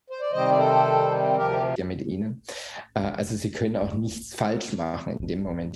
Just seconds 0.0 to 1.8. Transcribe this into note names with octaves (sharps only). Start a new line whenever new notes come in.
C5
D5
C3 D#3 G3 C4 C5 D#5
D5
A4 C5
D2 C3 F3 G4 A#4
G4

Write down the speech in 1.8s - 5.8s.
ja mit Ihnen. Äh, also Sie können auch nichts falsch machen in dem Moment.